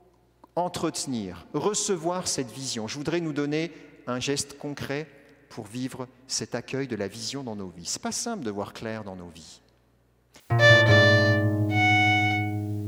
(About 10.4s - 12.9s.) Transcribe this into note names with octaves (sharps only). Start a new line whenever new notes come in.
A#2
D5
A2
G#2 D5
F#5